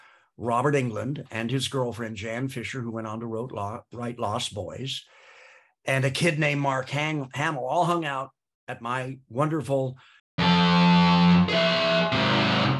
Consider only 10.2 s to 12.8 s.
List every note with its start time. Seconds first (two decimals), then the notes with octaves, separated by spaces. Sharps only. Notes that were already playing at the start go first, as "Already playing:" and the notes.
10.39 F2 A4
11.49 G#4 E5
12.12 G#2 C3